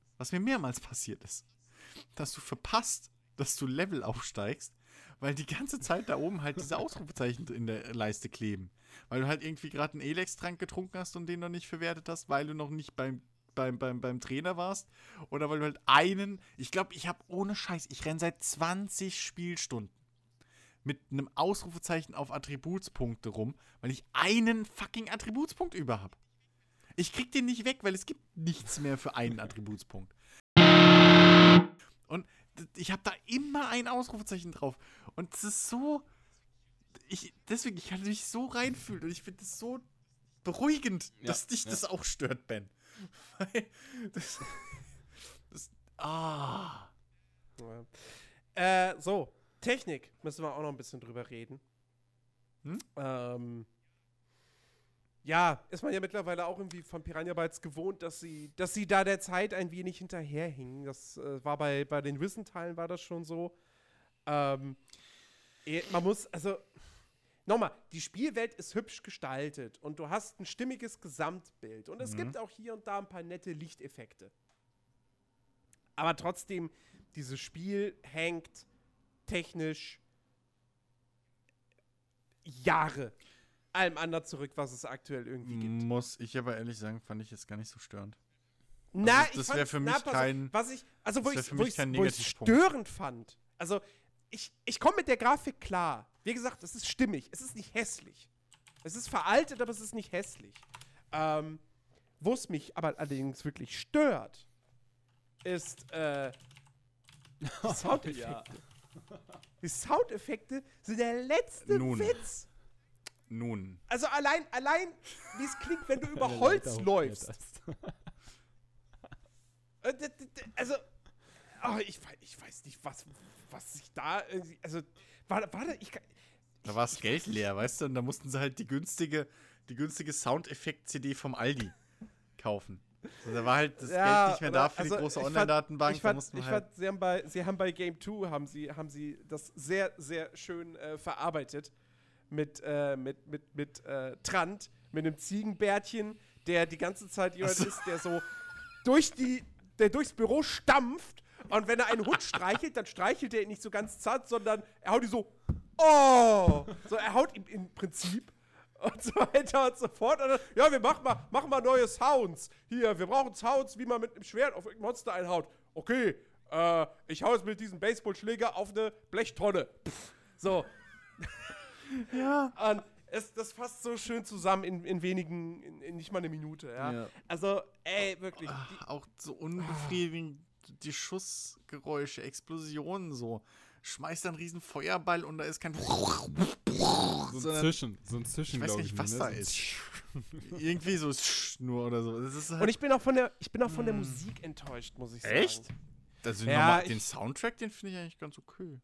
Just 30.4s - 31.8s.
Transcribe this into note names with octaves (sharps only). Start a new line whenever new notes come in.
F3 D#4